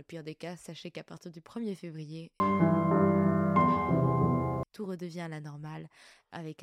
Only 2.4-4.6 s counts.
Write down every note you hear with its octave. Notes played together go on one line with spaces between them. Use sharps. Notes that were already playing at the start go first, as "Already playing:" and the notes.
Already playing: G2 C6
E3
G2
E3
E2 C6
C3 E3
E2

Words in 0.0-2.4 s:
le pire des cas, sachez qu'à partir du 1er février,